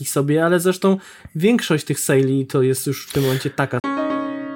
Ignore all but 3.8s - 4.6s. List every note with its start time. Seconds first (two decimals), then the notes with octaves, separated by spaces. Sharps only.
3.84 C#4
3.97 D#4
4.10 C#4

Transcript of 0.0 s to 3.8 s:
sobie, ale zresztą większość tych sali to jest już w tym momencie taka